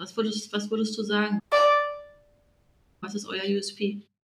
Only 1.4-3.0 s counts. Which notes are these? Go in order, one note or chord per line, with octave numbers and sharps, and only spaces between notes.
D5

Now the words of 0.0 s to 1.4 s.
Was würdest, was würdest du sagen?